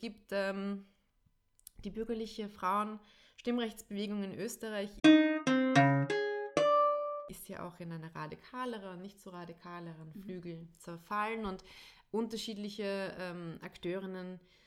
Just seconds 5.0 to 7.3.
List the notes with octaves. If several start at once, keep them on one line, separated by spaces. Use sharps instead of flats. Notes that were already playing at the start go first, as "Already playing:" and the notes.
D#4
C4
C#3
G#4
D5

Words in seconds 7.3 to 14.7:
ist ja auch in eine radikalere, nicht so radikaleren Flügel zerfallen und unterschiedliche ähm, Akteurinnen